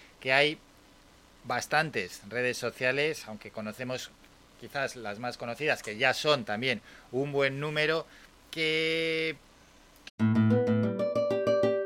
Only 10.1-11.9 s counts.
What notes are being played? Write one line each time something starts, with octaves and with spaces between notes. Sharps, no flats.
A2
A2
B3
A2
G3
D5
D5
G4
D5
G4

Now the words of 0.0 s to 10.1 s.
que hay bastantes redes sociales, aunque conocemos quizás las más conocidas, que ya son también un buen número, que,